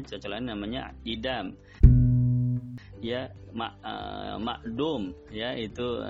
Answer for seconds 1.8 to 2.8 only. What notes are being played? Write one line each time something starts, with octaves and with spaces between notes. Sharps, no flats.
B2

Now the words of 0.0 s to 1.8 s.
cocolan namanya idam.